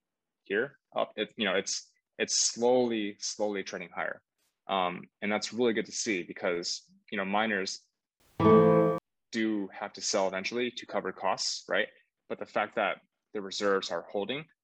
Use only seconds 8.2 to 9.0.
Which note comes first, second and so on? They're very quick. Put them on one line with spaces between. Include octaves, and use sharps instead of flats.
E3 A3 F3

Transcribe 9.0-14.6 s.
do have to sell eventually to cover costs, right? But the fact that the reserves are holding